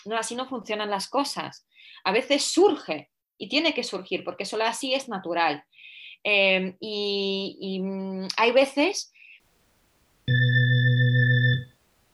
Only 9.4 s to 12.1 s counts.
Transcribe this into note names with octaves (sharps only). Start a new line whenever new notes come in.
B2 A6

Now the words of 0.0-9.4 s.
No, así no funcionan las cosas. A veces surge y tiene que surgir porque solo así es natural. Em, y, mm, hay veces